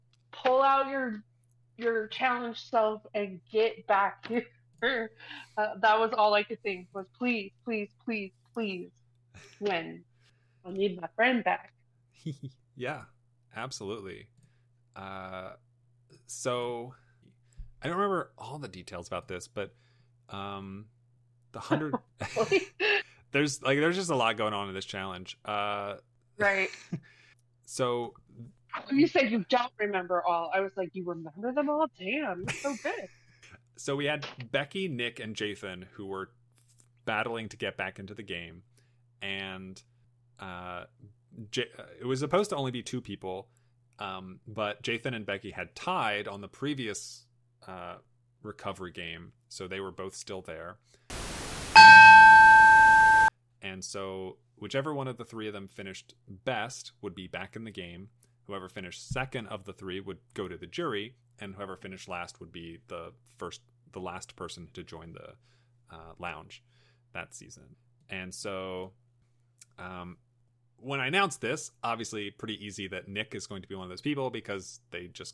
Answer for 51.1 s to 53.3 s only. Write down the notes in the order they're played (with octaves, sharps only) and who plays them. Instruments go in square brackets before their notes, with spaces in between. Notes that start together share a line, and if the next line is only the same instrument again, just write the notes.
[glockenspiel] A5 G6